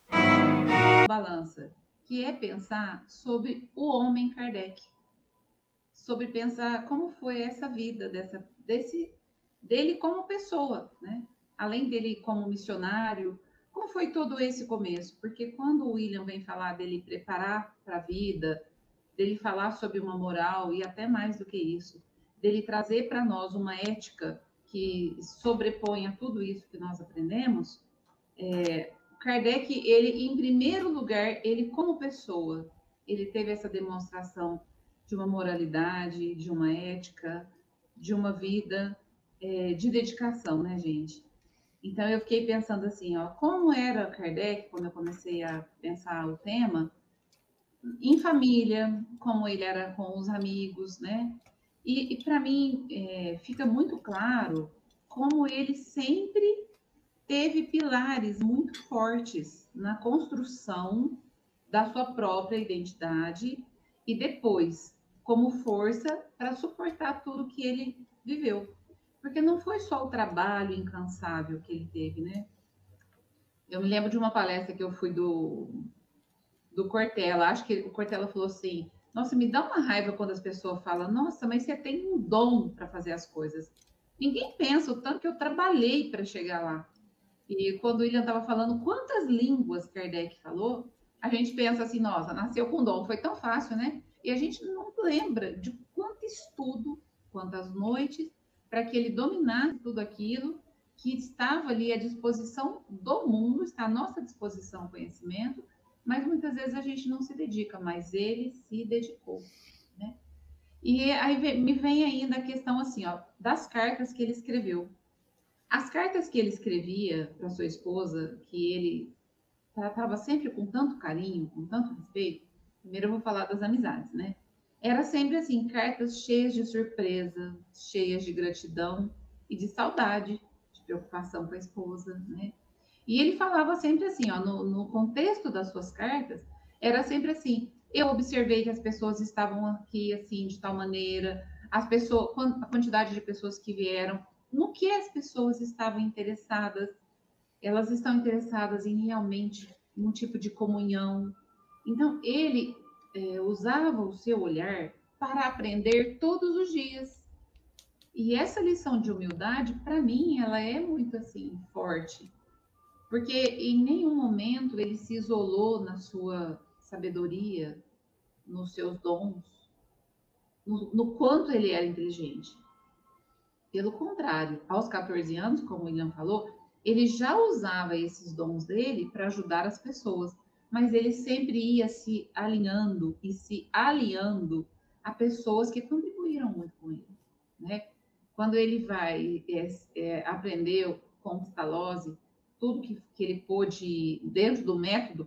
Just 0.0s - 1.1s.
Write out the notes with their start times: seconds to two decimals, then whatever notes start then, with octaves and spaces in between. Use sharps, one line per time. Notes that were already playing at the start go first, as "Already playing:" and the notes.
0.12 G#2 D#3 F#3 B3 E4
0.69 A#2 A#3 D#4 F#4 A#4